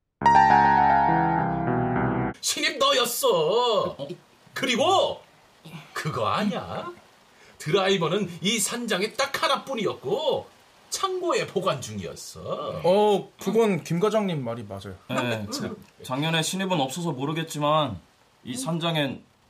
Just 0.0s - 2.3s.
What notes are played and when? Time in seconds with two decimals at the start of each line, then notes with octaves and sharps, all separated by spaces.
0.21 C#2 A#5
0.35 G5 A5
0.50 C#2 F#5 G#5
0.65 G5
0.77 C#2 F#5
0.90 F5 G5
1.08 E3
1.38 C2
1.67 B2
1.96 C2